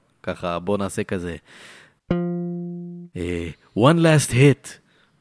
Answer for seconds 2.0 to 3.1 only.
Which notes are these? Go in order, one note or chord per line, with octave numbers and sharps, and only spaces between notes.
F3